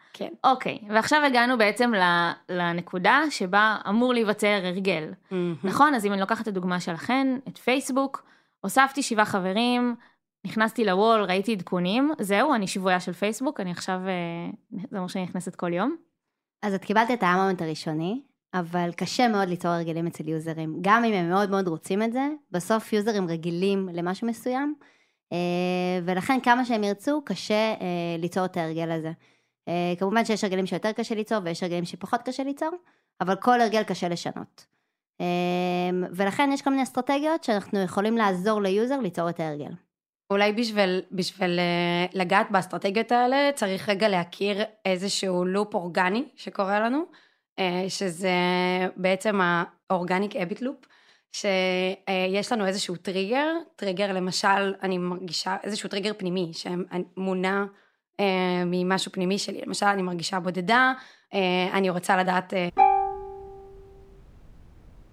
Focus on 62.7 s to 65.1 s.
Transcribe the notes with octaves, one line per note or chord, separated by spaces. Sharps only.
G4 G5 G#5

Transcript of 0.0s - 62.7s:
כן. אוקיי, ועכשיו הגענו בעצם לנקודה שבה אמור להיווצר הרגל. Mm-hmm. נכון? אז אם אני לוקחת את הדוגמה שלכן, את פייסבוק, הוספתי שבעה חברים, נכנסתי לוול, ראיתי עדכונים, זהו, אני שבויה של פייסבוק, אני עכשיו, אה, זה אומר שאני נכנסת כל יום. אז את קיבלת את המומנט הראשוני, אבל קשה מאוד ליצור הרגלים אצל יוזרים. גם אם הם מאוד מאוד רוצים את זה, בסוף יוזרים רגילים למשהו מסוים, אה, ולכן כמה שהם ירצו, קשה אה, ליצור את ההרגל הזה. אה, כמובן שיש הרגלים שיותר קשה ליצור ויש הרגלים שפחות קשה ליצור, אבל כל הרגל קשה לשנות. ולכן יש כל מיני אסטרטגיות שאנחנו יכולים לעזור ליוזר ליצור את ההרגל. אולי בשביל, בשביל לגעת באסטרטגיות האלה, צריך רגע להכיר איזשהו loop אורגני שקורה לנו. אה, שזה בעצם ה organic habit loop, שיש לנו איזשהו trigger, trigger למשל, אני מרגישה איזשהו טריגר פנימי שמונע אה, ממשהו פנימי שלי, למשל אני מרגישה בודדה, אה, אני רוצה לדעת